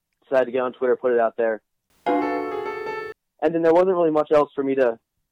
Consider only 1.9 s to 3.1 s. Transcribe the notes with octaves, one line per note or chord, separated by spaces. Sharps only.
D4 F4 F#4 B4 F5 G#5
A4
A4
G#4
A4
A4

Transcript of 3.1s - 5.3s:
and then there wasn't really much else for me to